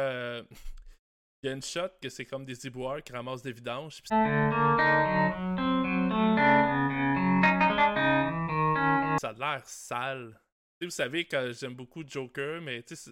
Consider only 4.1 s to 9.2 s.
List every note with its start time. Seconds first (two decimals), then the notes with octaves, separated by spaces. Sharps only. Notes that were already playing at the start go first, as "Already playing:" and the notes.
Already playing: A3
4.25 D3
4.52 A#3
4.78 D3 D#4
5.05 F#3
5.32 F#3
5.58 C4
5.84 F#3
6.11 A3
6.37 C#3 D4
6.63 B3
6.90 C#3
7.16 F#3
7.43 C#4 D#4
7.61 D#4
7.70 G#3
7.78 D4
7.96 C#3 D#4
8.23 E3
8.49 D#3
8.76 C#4
9.02 D#3